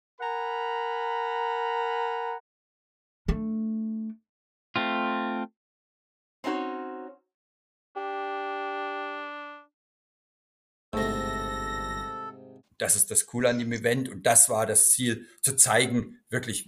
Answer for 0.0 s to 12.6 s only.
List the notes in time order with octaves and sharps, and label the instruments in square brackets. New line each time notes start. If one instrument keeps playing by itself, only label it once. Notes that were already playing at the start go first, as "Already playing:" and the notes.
[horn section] A#4 F#5 G#5 A#5 B5
[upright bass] A3 D4
[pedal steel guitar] A3 C4 F4
[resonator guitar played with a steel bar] C4 C#4 D#4 F#4 C#5
[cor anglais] D4 [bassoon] G4
[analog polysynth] G1 A#6 [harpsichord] G#2 C3 [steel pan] A3 [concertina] A4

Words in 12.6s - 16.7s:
Das ist das Coole an dem Event und das war das Ziel, zu zeigen, wirklich,